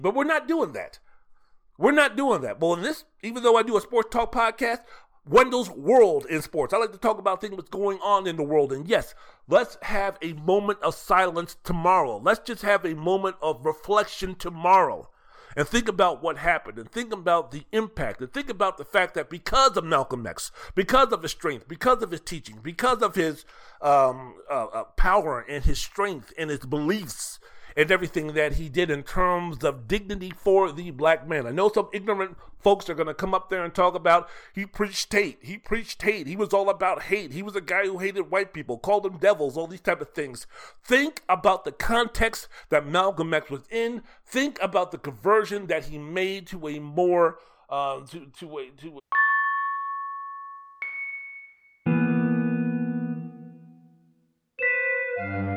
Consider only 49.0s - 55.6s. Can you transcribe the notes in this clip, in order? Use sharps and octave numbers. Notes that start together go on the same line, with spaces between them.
C#6 A6
C#7
E3 A#3 B3
B4 C5 B6 E7
G2 F5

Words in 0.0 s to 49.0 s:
But we're not doing that. We're not doing that. Well, in this, even though I do a sports talk podcast, Wendell's World in Sports. I like to talk about things that's going on in the world. And yes, let's have a moment of silence tomorrow. Let's just have a moment of reflection tomorrow and think about what happened and think about the impact and think about the fact that because of Malcolm X, because of his strength, because of his teaching, because of his um, uh, uh, power and his strength and his beliefs and everything that he did in terms of dignity for the black man. I know some ignorant folks are going to come up there and talk about he preached hate. He preached hate. He was all about hate. He was a guy who hated white people, called them devils, all these type of things. Think about the context that Malcolm X was in. Think about the conversion that he made to a more uh, to to a to